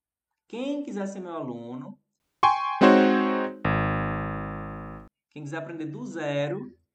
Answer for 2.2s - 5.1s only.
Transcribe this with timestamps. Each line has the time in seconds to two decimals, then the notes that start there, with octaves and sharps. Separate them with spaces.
2.43 G5 G#5 C6 C#6
2.81 G#3 C4 D#4 F#4 C5 C#5
3.65 G#1